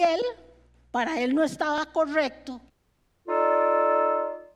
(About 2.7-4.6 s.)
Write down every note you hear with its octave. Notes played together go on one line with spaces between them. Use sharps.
D#4 F4 A4 D5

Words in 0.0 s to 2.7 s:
él, para él no estaba correcto